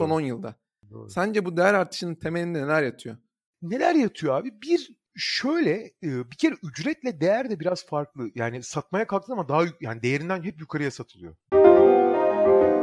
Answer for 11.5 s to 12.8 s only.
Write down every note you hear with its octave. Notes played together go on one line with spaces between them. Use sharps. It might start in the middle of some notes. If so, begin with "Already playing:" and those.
D#4 G4
F3 F4
G4
B3
F3
D#4
G#3
F3 G4
B3 D#4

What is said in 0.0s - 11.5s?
son 10 yılda. Doğru. Sence bu değer artışının temelinde neler yatıyor? Neler yatıyor abi? Bir şöyle bir kere ücretle değer de biraz farklı. Yani satmaya kalktın ama daha yani değerinden hep yukarıya satılıyor.